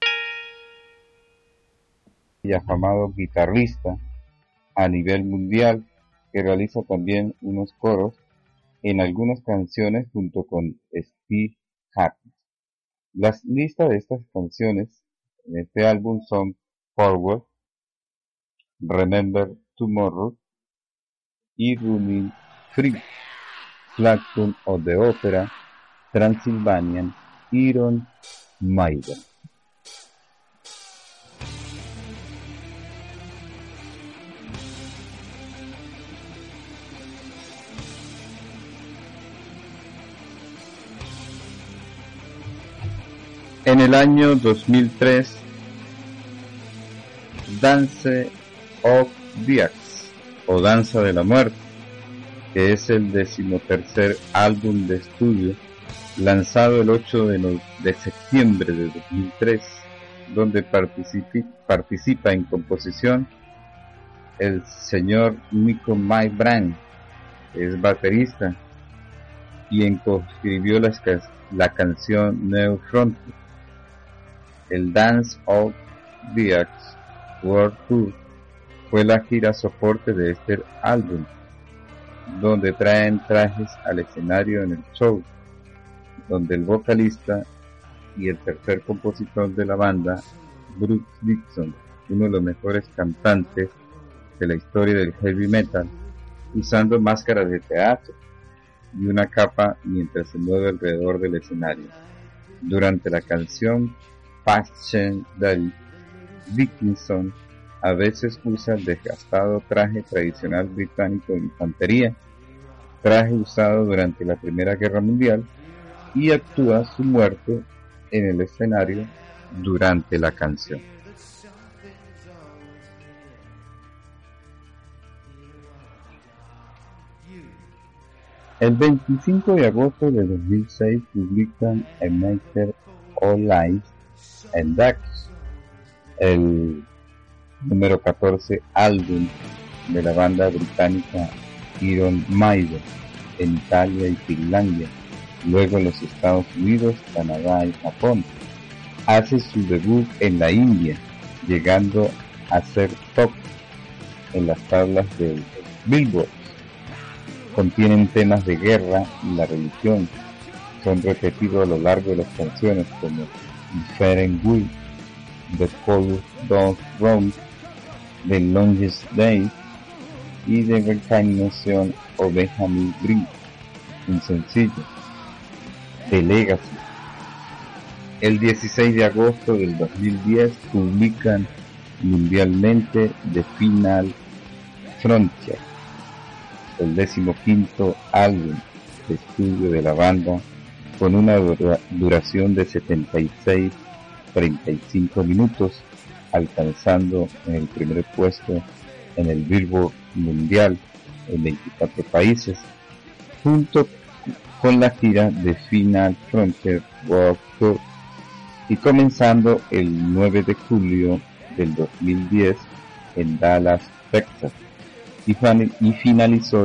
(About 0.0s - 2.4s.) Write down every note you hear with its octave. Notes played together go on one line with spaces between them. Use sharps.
A#4 G#5